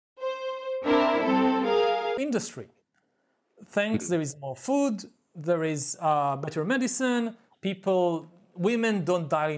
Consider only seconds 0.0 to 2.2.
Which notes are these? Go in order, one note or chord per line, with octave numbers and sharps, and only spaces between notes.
C5
C4 D4 E4 A#4
G3 C4 A4
G#4 A#4 F5